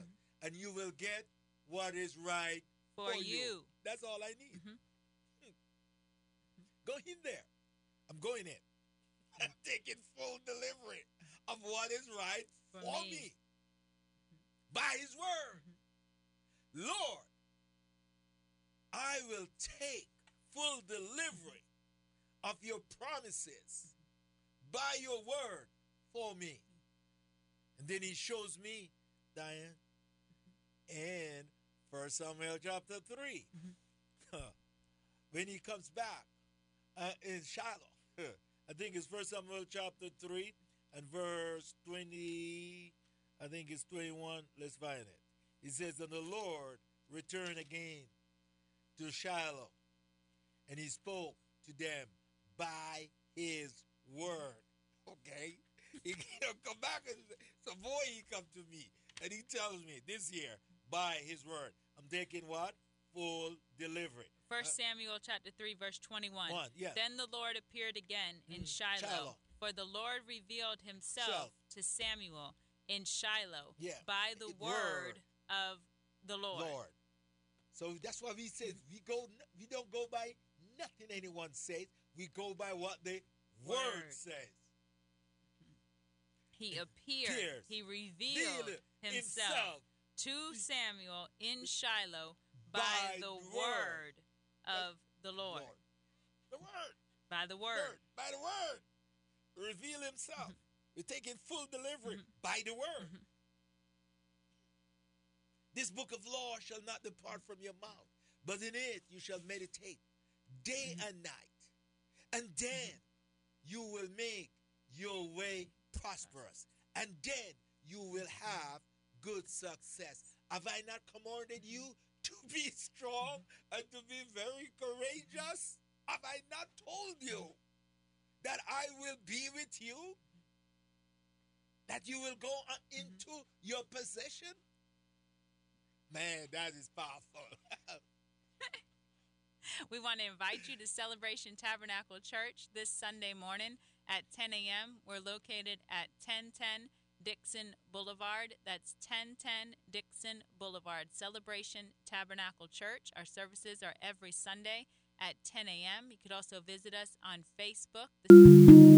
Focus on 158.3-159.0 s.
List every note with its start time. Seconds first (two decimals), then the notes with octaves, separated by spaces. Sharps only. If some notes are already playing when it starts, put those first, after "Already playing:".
Already playing: G3 F4
158.45 D3
158.68 D#4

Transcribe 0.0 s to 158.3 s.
mm-hmm. and you will get what is right For for, you. That's all I need. Hmm. Go in there. I'm going in. I'm taking full delivery of what is right For for, me. me. By his word. Lord, I will take full delivery of your promises by your word for me. And then he shows me, Diane, and First Samuel chapter 3. when he comes back uh, in Shiloh, I think it's First Samuel chapter 3 and verse 20, I think it's 21. Let's find it. He says, And the Lord returned again to Shiloh, and he spoke to them by his word. Okay? He come back and so boy, he come to me and he tells me this year by his word. I'm taking what? Full delivery. First Samuel chapter 3 verse 21. Uh, One, yeah. Then the Lord appeared again in Mm, Shiloh, Shiloh. for the Lord revealed himself Self. to Samuel in Shiloh Yeah. by the word, word. of the Lord. Lord. So that's why we say we go. We don't go by nothing anyone says. We go by what the word, Word. says. He appeared, Appears. he revealed Revealed himself, to Samuel in Shiloh by, By the word, word. of the Lord. The word. By the word. Word. By the word. Reveal himself. Mm-hmm. We're taking full delivery mm-hmm. by the word. Mm-hmm. This book of law shall not depart from your mouth, but in it you shall meditate day and night. And then you will make your way prosperous. And then you will have good success. Have I not commanded you to be strong and to be very courageous? Have I not told you that I will be with you? That you will go uh, into your possession? Man, that is powerful. We want to invite you to Celebration Tabernacle Church this Sunday morning at 10 a.m. We're located at 1010 Dixon Boulevard. That's 1010 Dixon Boulevard. Celebration Tabernacle Church. Our services are every Sunday at 10 a.m. You could also visit us on Facebook, the